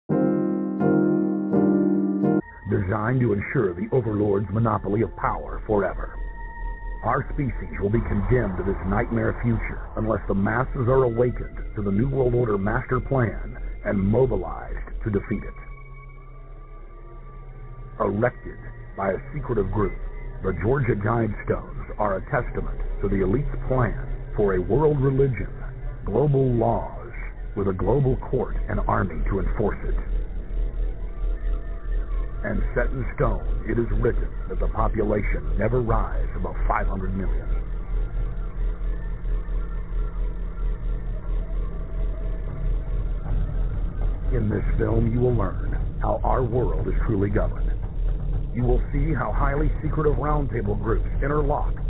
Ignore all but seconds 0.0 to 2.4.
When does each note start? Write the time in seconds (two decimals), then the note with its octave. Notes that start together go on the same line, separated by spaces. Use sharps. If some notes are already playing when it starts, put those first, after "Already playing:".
0.09 D#3 G3 C4 F4
0.80 D#3 G3 C4 F4
1.51 D#3 G3 D4 F4
2.23 D#3 G3 D4 F4